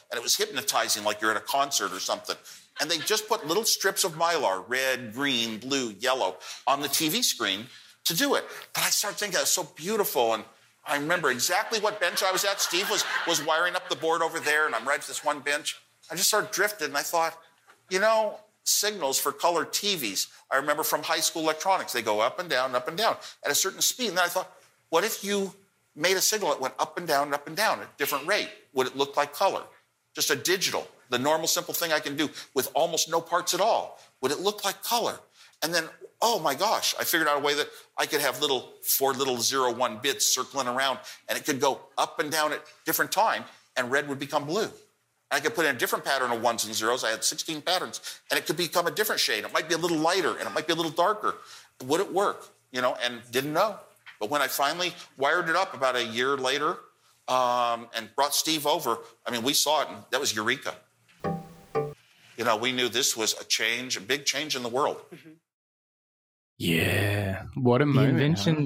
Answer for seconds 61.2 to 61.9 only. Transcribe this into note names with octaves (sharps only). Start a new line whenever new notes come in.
F#2 E3 G3
D3 A3 C4 G4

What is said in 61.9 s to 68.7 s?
You know, we knew this was a change, a big change in the world. Mm-hmm. Yeah, what a the moment! invention.